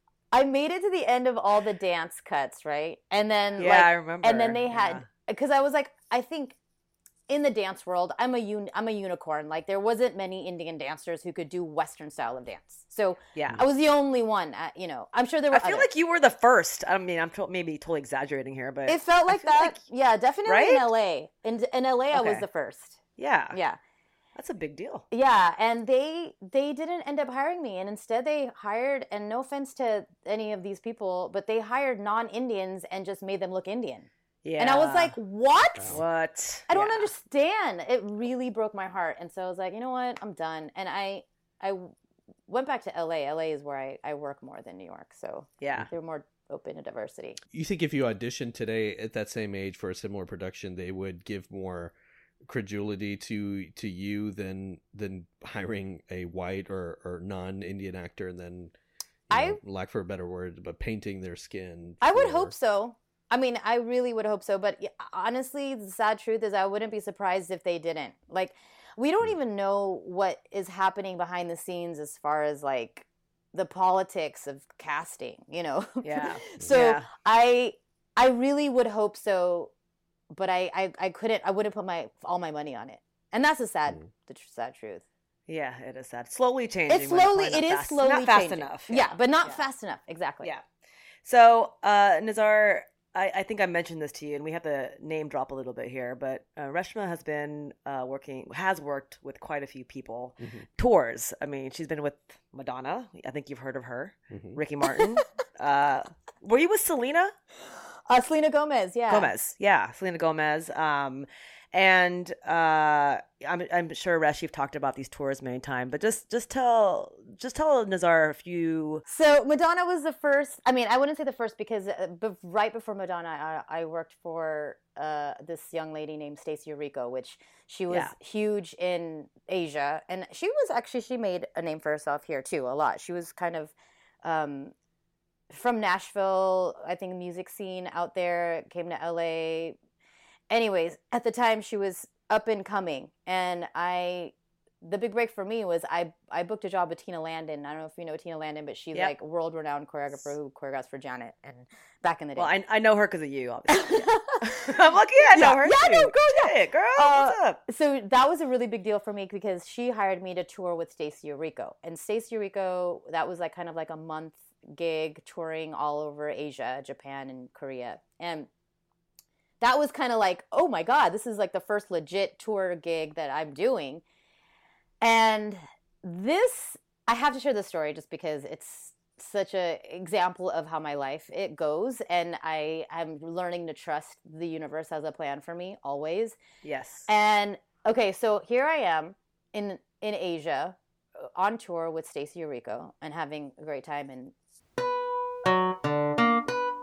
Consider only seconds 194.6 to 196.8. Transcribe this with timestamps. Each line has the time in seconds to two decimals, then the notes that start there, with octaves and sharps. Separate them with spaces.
194.78 B4
195.46 F#3
195.84 D3
196.18 A#3
196.48 B4